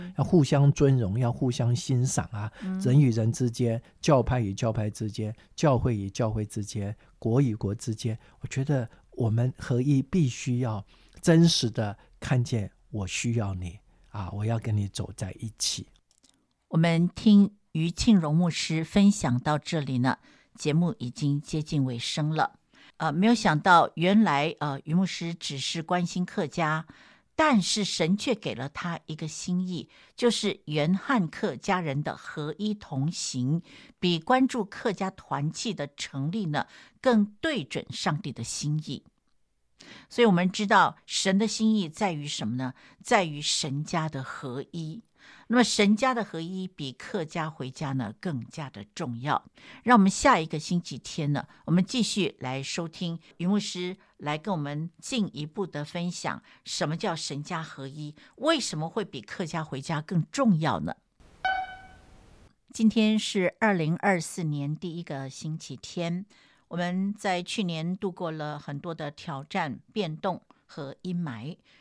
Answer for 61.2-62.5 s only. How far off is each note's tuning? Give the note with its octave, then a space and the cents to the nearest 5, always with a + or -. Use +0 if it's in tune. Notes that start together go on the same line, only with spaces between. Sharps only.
F#5 +35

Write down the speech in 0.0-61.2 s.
要互相尊荣，要互相欣赏啊。嗯、人与人之间，教派与教派之间，教会与教会之间，国与国之间，我觉得我们合一必须要真实的看见，我需要你啊，我要跟你走在一起。我们听于庆荣牧师分享到这里呢，节目已经接近尾声了。呃，没有想到，原来呃，于牧师只是关心客家。但是神却给了他一个心意，就是原汉客家人的合一同行，比关注客家团契的成立呢更对准上帝的心意。所以，我们知道神的心意在于什么呢？在于神家的合一。那么，神家的合一比客家回家呢更加的重要。让我们下一个星期天呢，我们继续来收听于牧师来跟我们进一步的分享，什么叫神家合一？为什么会比客家回家更重要呢？